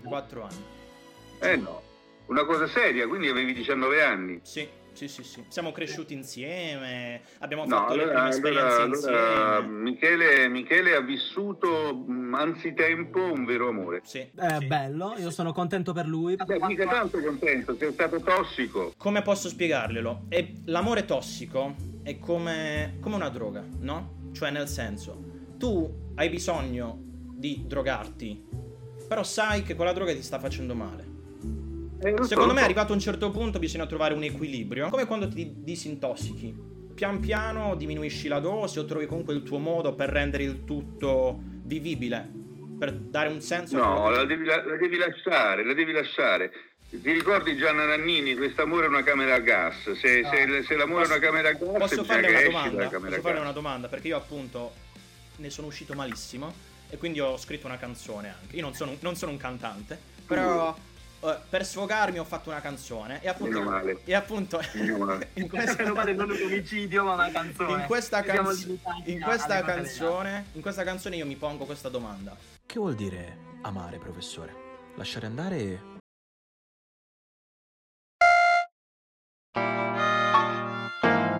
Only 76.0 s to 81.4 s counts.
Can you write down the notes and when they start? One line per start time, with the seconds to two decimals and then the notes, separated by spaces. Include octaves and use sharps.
78.21 F5
79.56 A#2 G3 E4
79.94 F4 D#5
80.34 A5 C#6
80.67 F5
81.03 G#2 E3 F3 A#3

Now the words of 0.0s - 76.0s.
Quattro anni. Eh no, una cosa seria, quindi avevi 19 anni. Sì, sì, sì, sì. Siamo cresciuti insieme, abbiamo No, fatto le allora, prime esperienze allora- allora, insieme. Michele, Michele ha vissuto anzitempo un vero amore. Sì, È sì. bello, io sono contento per lui. Beh, mica tanto contento, sei stato tossico. Come posso spiegarglielo? È- l'amore tossico è come, come una droga, no? Cioè, nel senso, tu hai bisogno di drogarti, però sai che quella droga ti sta facendo male. Eh, Secondo me, so. arrivato a un certo punto, bisogna trovare un equilibrio. Come quando ti disintossichi. Pian piano diminuisci la dose o trovi comunque il tuo modo per rendere il tutto vivibile. Per dare un senso No, la devi, la- la devi lasciare, la devi lasciare. Ti ricordi Gianna Nannini, quest'amore è una camera a gas. Se, se- se l'amore Posso- è una camera a gas, Posso farle una domanda? Posso farle una domanda? Perché io appunto ne sono uscito malissimo e quindi ho scritto una canzone anche. Io non sono, non sono un cantante, però eh, per sfogarmi ho fatto una canzone e appunto, Meno male. e appunto Meno male. in questa, male non un omicidio, ma una canzone. in questa, canz- in questa canzone in questa canzone io mi pongo questa domanda Che vuol dire amare, professore? Lasciare andare